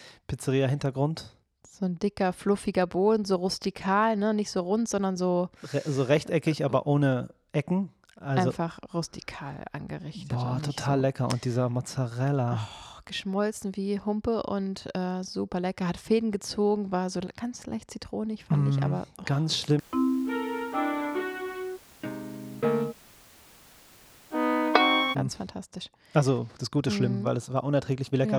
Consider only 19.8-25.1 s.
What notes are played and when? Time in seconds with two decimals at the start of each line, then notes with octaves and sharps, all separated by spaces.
19.93 C4 E4
20.26 A4 A#4
20.73 D4 E4 D#5 G5 E6
21.15 F#4
22.03 C3 G#3 D#4
22.63 D3 A3 A#3 A#4 D#5 G#5
24.33 B3 D#4
24.75 C4 F#4 C#6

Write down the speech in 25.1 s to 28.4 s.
ganz fantastisch. Also, das Gute schlimm, Mhm. weil es war unerträglich, wie lecker Ja.